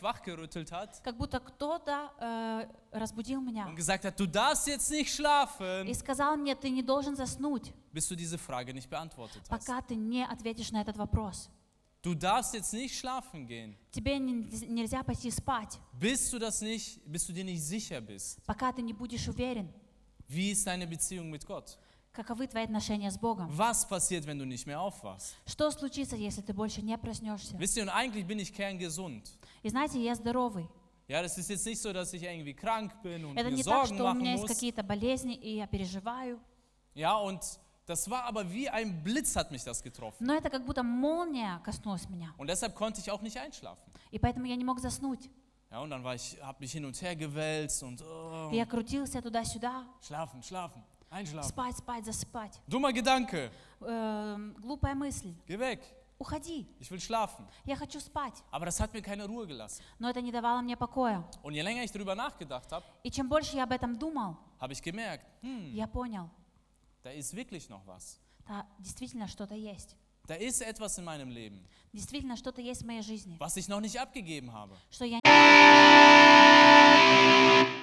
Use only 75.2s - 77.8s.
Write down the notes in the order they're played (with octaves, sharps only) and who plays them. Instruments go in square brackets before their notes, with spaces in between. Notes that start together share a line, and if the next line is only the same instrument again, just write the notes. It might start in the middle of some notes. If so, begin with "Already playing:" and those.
[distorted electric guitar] C3 E4 [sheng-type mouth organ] D4 A5 A#5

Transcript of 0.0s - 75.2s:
wachgerüttelt hat Как будто кто-то э, разбудил меня und gesagt hat, du darfst jetzt nicht schlafen, и сказал мне, ты не должен заснуть, bis du diese Frage nicht beantwortet hast. пока ты не ответишь на этот вопрос. Du darfst jetzt nicht schlafen gehen, Тебе не- нельзя пойти спать, bis du das nicht, bis du dir nicht sicher bist. пока ты не будешь уверен, Wie ist deine Beziehung mit Gott? каковы твои отношения с Богом. Was passiert, wenn du nicht mehr aufwachst? Что случится, если ты больше не проснешься? Wisst ihr, und eigentlich bin ich kerngesund. И знаете, я здоровый. Ja, das ist jetzt nicht so, dass ich irgendwie krank bin und Это mir не так, Sorgen что у меня есть какие-то болезни, и я переживаю. Ja, und das war aber wie ein Blitz hat mich das getroffen. Но это как будто молния коснулась меня. Und deshalb konnte ich auch nicht einschlafen. И поэтому я не мог заснуть. Ja, und dann war ich, habe mich hin und her gewälzt und oh, я крутился туда-сюда, schlafen, schlafen. Einschlafen. Спать, спать, засыпать. Dummer Gedanke. Эм, глупая мысль. Geh weg. Уходи. Ich will schlafen. Я хочу спать. Aber das hat mir keine Ruhe gelassen. Но это не давало мне покоя. Und je länger ich darüber nachgedacht habe, И чем больше я об этом думал, habe ich gemerkt, hm, я понял, da ist wirklich noch was. да, действительно что-то есть. Da ist etwas in meinem Leben, Действительно что-то есть в моей жизни, was ich noch nicht abgegeben habe. что я